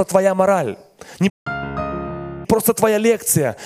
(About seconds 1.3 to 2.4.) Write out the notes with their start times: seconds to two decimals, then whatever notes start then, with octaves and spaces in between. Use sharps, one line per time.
1.46 C#2 F5 F6
1.63 C#2
1.77 C#2 D#5 D#6
1.92 F3
2.07 C#2